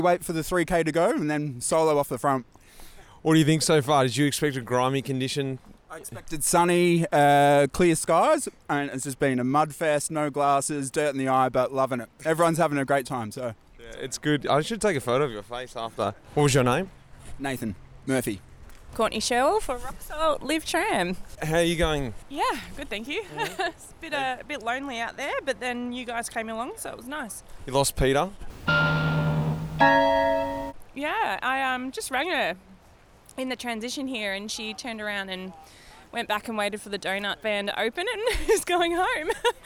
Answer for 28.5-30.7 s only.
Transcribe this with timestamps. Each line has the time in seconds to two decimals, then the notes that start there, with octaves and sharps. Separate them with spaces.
28.68 E2 D#3 D5 F6
29.80 C#4 E5 G#5 A#5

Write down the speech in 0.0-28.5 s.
wait for the 3k to go, and then solo off the front. What do you think so far? Did you expect a grimy condition? I expected sunny, uh, clear skies, and it's just been a mud fest, no glasses, dirt in the eye, but loving it. Everyone's having a great time, so. Yeah, it's good. I should take a photo of your face after. What was your name? Nathan Murphy. Courtney Sherwell for Rocksalt Live Tram. How are you going? Yeah, good, thank you. it's a bit, uh, a bit lonely out there, but then you guys came along, so it was nice. You lost Peter.